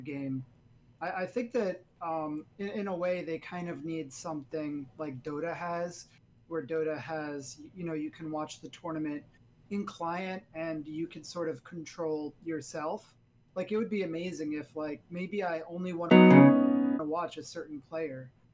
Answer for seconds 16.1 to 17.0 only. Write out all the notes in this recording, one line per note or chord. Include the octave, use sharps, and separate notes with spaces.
F#3 B3 D#4
C#3
C#4